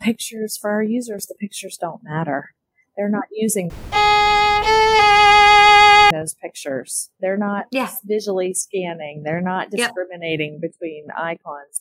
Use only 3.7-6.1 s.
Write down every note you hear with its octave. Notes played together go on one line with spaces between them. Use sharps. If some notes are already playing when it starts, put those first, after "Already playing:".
G#4
A4
G#4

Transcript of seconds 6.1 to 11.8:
those pictures. They're not Yeah. visually scanning. They're not Yep. discriminating between icons.